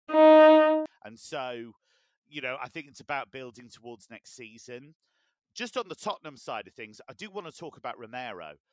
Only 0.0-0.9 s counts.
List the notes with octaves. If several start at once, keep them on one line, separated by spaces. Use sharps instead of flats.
D#4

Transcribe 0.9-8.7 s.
And so, you know, I think it's about building towards next season. Just on the Tottenham side of things, I do want to talk about Romero